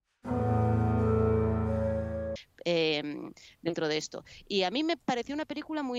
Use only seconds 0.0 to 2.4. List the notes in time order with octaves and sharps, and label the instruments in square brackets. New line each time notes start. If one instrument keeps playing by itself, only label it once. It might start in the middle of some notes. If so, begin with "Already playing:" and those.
[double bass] E2 A2 [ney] B3
[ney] A4
C#5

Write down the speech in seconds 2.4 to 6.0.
eh, dentro de esto. Y a mí me pareció una película muy